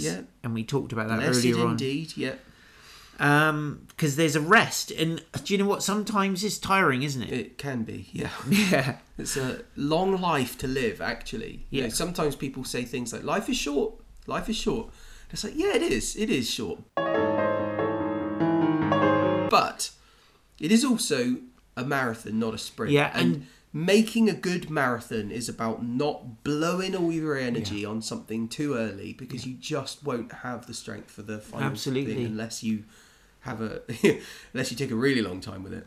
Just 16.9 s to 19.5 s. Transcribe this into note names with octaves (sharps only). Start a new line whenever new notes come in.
E3 C#5
D#5
A4 C#5
G#2
G#2 C5 D#5
G#2
E3 A4 C#5
G#2
G#2
E3
D#3
G#2
C#5
G#2 G#4 C5
F#3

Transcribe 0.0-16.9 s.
Yeah. And we talked about that Blessed earlier on. indeed. Yeah, Um, because there's a rest, and do you know what? Sometimes it's tiring, isn't it? it can be. Yeah. Yeah. It's a long life to live, actually. You know, Yeah. sometimes people say things like, life is short, life is short. It's like, yeah, it is. It is short.